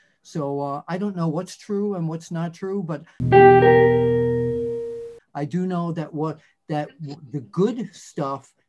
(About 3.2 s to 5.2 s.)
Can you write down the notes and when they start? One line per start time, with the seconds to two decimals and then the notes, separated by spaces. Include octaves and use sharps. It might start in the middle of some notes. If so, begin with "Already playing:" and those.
Already playing: E2 B2
3.32 G4
3.62 A#4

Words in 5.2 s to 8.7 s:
I do know that what that the good stuff